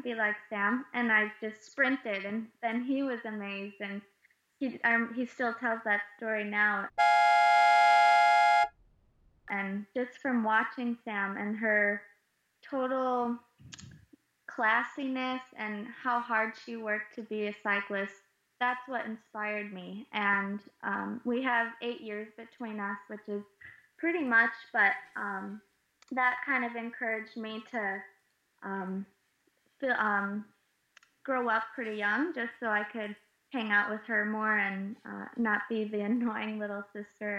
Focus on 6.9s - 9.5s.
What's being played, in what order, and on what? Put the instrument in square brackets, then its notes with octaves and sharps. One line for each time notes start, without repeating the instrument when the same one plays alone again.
[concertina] F5 G#5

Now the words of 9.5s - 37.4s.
And just from watching Sam and her total classiness and how hard she worked to be a cyclist, that's what inspired me. And um, we have eight years between us, which is pretty much, but um, that kind of encouraged me to um, feel, um, grow up pretty young just so I could hang out with her more and uh, not be the annoying little sister.